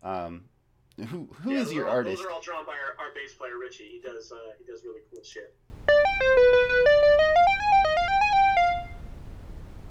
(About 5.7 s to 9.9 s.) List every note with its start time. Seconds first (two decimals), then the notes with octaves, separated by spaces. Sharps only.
5.88 D5
6.05 G5
6.21 C5
6.37 B4
6.53 B4
6.69 B4
6.86 D5
7.03 D5
7.19 D#5
7.36 F5
7.47 G5
7.60 G#5
7.72 G5
7.85 D#5
7.97 F5
8.08 G5
8.21 G#5
8.33 G5
8.57 F5